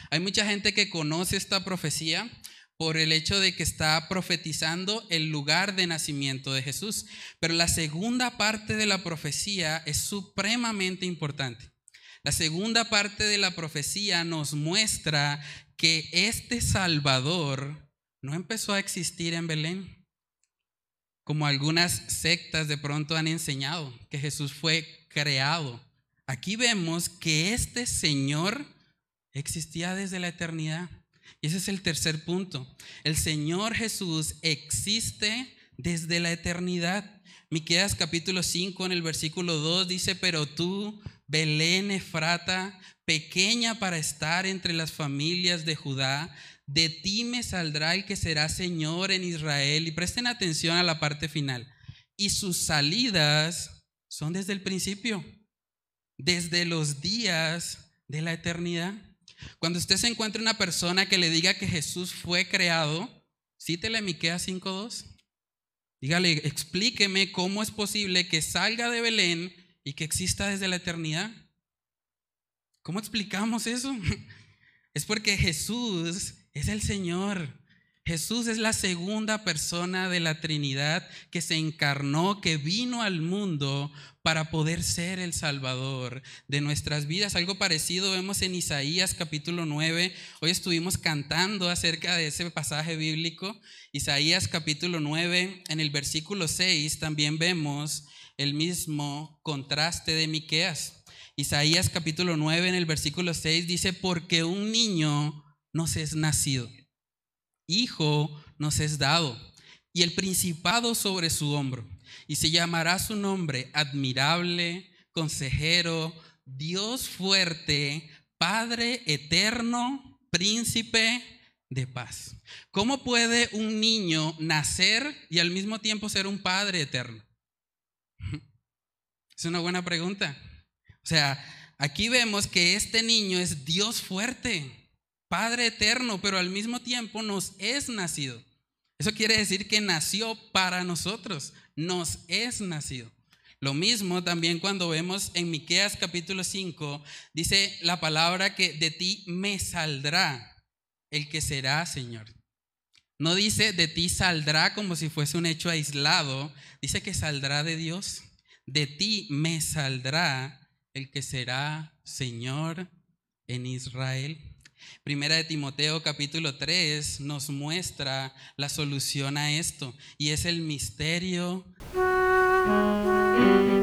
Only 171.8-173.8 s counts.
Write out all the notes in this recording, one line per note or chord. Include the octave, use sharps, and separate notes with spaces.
F#4
G#3
F#4
G3 B3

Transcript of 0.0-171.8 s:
hay mucha gente que conoce esta profecía por el hecho de que está profetizando el lugar de nacimiento de Jesús, pero la segunda parte de la profecía es supremamente importante. La segunda parte de la profecía nos muestra que este Salvador no empezó a existir en Belén como algunas sectas de pronto han enseñado, que Jesús fue creado. Aquí vemos que este Señor existía desde la eternidad. Y ese es el tercer punto. El Señor Jesús existe desde la eternidad. Miqueas capítulo 5 en el versículo 2 dice, "Pero tú, Belén Efrata, pequeña para estar entre las familias de Judá, de ti me saldrá el que será Señor en Israel. Y presten atención a la parte final. Y sus salidas son desde el principio, desde los días de la eternidad. Cuando usted se encuentre una persona que le diga que Jesús fue creado, cítele Miqueas 5.2. Dígale, explíqueme cómo es posible que salga de Belén y que exista desde la eternidad. ¿Cómo explicamos eso? Es porque Jesús es el Señor. Jesús es la segunda persona de la Trinidad que se encarnó, que vino al mundo para poder ser el Salvador de nuestras vidas. Algo parecido vemos en Isaías capítulo 9. Hoy estuvimos cantando acerca de ese pasaje bíblico. Isaías capítulo 9, en el versículo 6 también vemos el mismo contraste de Miqueas. Isaías capítulo 9 en el versículo 6 dice, porque un niño nos es nacido, hijo nos es dado, y el principado sobre su hombro, y se llamará su nombre admirable, consejero, Dios fuerte, Padre eterno, príncipe de paz. ¿Cómo puede un niño nacer y al mismo tiempo ser un Padre eterno? Es una buena pregunta. O sea, aquí vemos que este niño es Dios fuerte. Padre eterno, pero al mismo tiempo nos es nacido. Eso quiere decir que nació para nosotros, nos es nacido. Lo mismo también cuando vemos en Miqueas capítulo 5, dice la palabra que de ti me saldrá el que será Señor. No dice de ti saldrá como si fuese un hecho aislado, dice que saldrá de Dios. De ti me saldrá el que será Señor en Israel. Primera de Timoteo capítulo 3 nos muestra la solución a esto y es el misterio